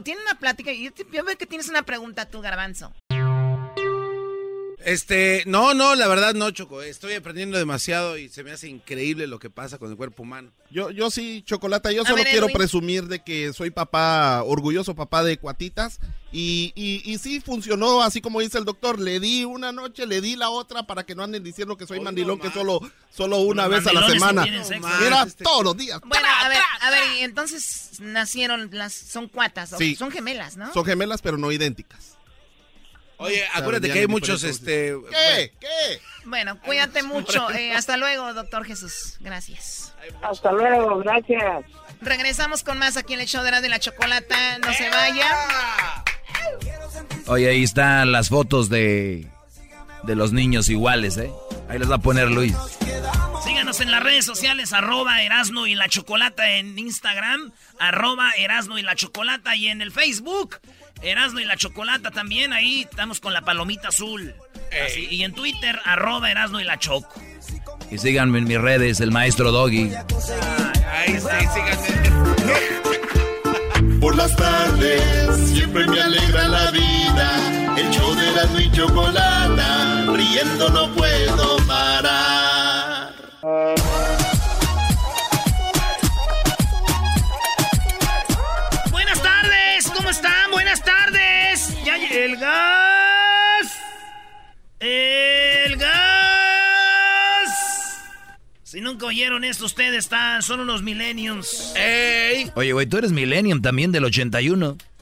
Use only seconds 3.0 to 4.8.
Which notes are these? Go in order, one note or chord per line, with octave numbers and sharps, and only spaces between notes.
C3
G4